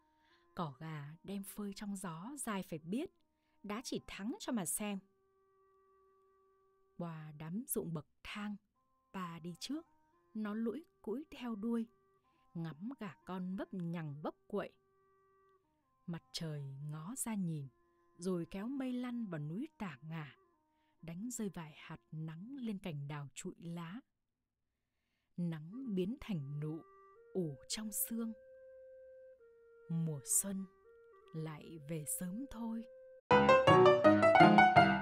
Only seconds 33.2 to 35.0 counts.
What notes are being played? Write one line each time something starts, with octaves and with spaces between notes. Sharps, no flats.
C#2 B4
C5
B2 F#3 C#5
D5
G#2 D#5
E5
F#5
F3 G#3 F5
F#5
C2 F5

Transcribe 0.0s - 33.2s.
Cỏ gà đem phơi trong gió dài phải biết, đã chỉ thắng cho mà xem. Qua đám dụng bậc thang, bà đi trước, nó lũi cũi theo đuôi, ngắm gà con bấp nhằng bấp quậy. Mặt trời ngó ra nhìn, rồi kéo mây lăn vào núi tả ngả, đánh rơi vài hạt nắng lên cành đào trụi lá. Nắng biến thành nụ, ủ trong xương. Mùa xuân lại về sớm thôi,